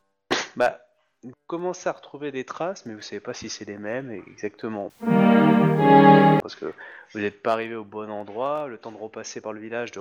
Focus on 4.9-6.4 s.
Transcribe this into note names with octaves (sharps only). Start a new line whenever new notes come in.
D#3 G3 A#3
D#3 G3 C#4 G#4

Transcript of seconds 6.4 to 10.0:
parce que vous n'êtes pas arrivé au bon endroit, le temps de repasser par le village, de